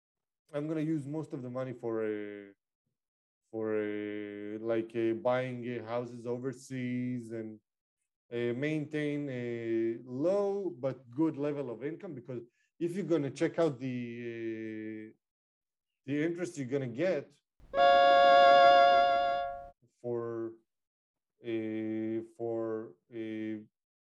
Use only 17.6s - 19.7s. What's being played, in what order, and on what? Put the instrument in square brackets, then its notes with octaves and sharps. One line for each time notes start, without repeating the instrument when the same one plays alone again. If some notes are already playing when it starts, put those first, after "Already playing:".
[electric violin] C#5 F5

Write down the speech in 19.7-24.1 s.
for uh, for uh,